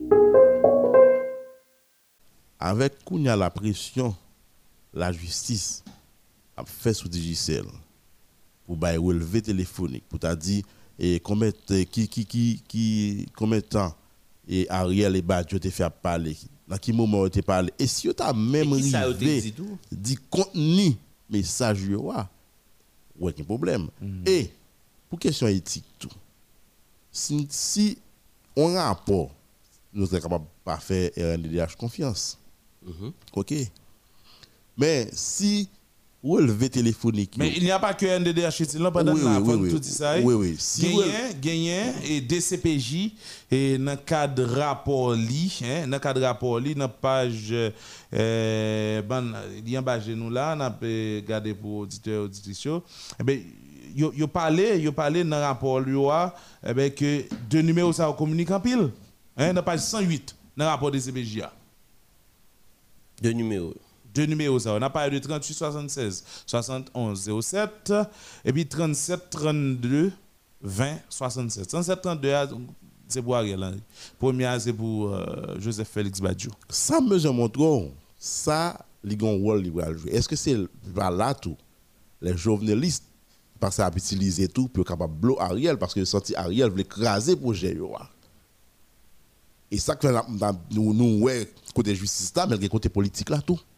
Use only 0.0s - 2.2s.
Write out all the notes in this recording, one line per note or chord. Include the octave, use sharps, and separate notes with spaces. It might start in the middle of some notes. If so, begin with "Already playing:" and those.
Already playing: B1
G#4
C5
C#5
B4
C5